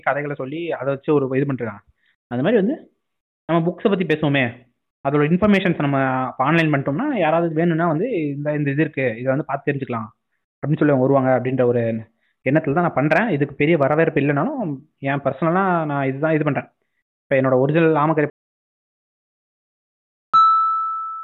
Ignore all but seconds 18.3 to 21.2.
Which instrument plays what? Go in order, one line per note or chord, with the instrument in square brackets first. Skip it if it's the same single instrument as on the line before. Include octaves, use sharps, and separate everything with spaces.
[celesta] E6